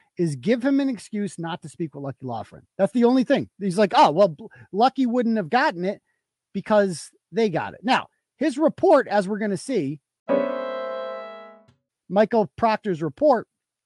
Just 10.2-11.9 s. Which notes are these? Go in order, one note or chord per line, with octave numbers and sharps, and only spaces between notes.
G#3 A#3 B3 C#4 D4 C5 C#5 E5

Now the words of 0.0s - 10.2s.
is give him an excuse not to speak with Lucky Loughran. That's the only thing. He's like, oh, well, Lucky wouldn't have gotten it because they got it. Now, his report, as we're going to see,